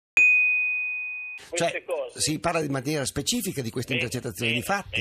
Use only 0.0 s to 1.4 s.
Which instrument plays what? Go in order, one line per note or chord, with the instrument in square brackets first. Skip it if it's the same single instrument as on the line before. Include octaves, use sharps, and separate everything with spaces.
[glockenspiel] D#7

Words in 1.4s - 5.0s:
Cioè, cose- si parla in maniera specifica di queste Bene, intercettazioni bene, di fatti.